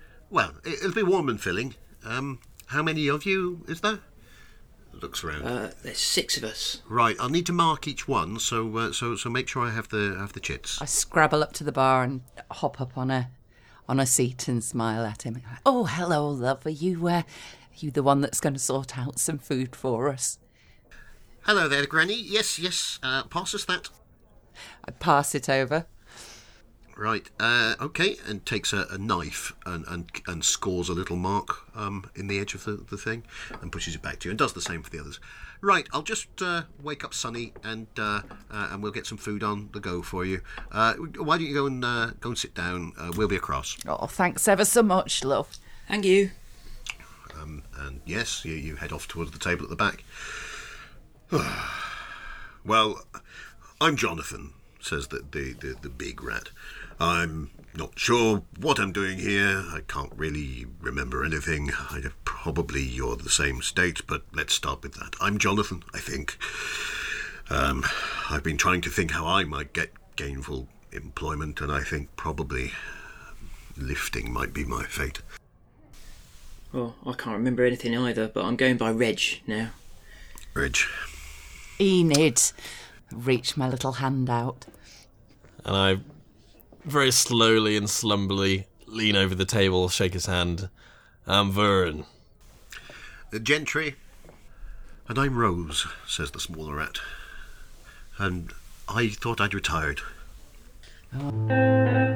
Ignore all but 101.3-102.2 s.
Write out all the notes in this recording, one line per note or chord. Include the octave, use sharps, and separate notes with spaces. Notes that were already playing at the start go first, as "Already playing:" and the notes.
Already playing: A2
C4
B3
C4